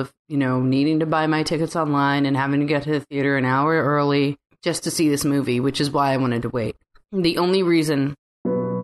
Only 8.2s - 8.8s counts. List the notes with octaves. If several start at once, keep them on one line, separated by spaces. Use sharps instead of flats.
B2 F#3 B3